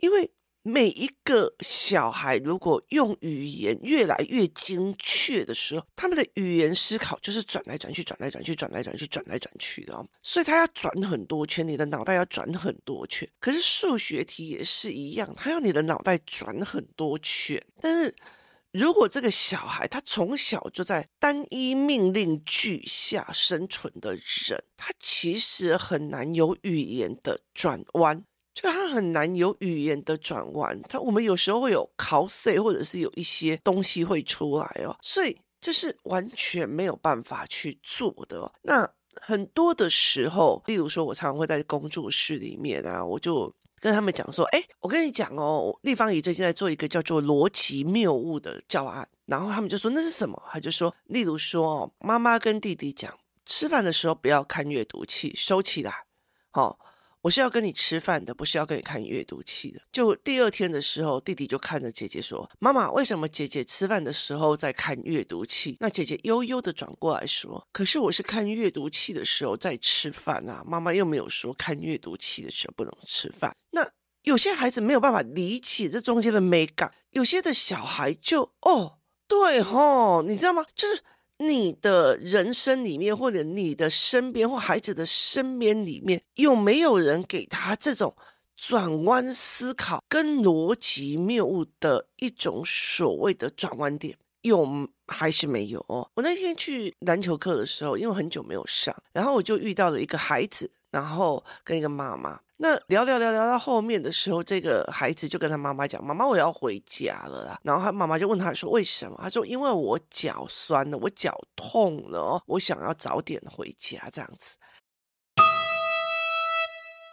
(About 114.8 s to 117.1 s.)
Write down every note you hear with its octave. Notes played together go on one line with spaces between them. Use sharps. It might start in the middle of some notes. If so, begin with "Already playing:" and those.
E5 D#6